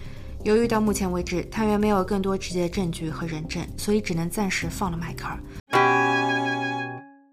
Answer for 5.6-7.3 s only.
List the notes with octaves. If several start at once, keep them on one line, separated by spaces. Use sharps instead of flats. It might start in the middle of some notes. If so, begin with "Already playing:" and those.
B2 C#4 G4 G#5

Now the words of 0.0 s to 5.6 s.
由于到目前为止探员没有更多直接的证据和人证，所以只能暂时放了迈克尔。